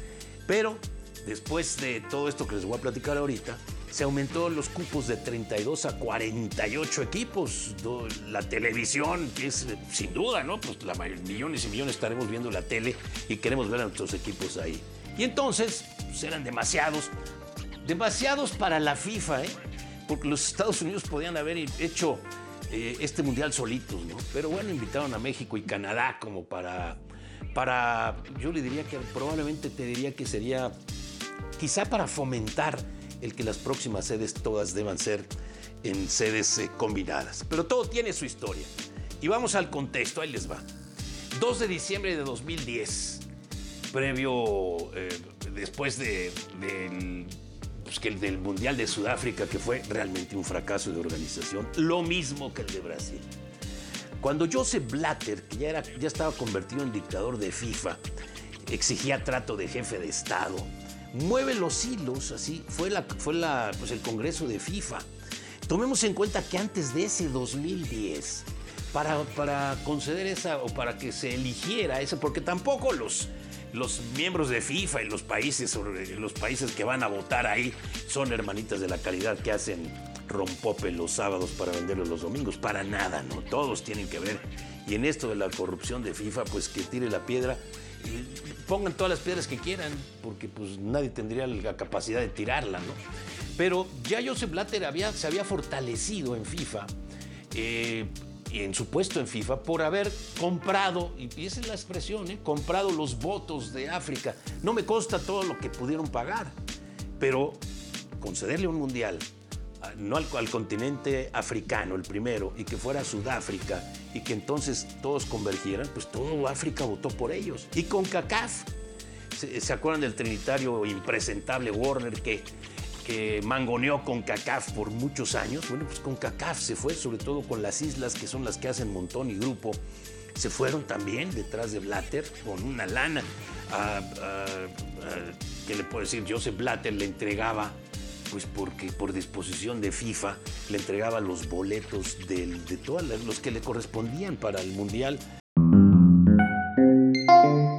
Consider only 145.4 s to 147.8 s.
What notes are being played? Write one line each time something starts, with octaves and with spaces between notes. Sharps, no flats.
E2
G2
F2
G#2
F#5
C3
C7
F4
D3